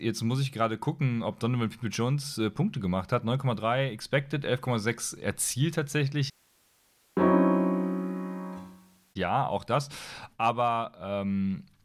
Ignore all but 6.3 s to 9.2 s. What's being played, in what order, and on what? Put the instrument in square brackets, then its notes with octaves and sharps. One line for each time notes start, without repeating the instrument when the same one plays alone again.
[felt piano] F#3 C4 C#4 D#4 E4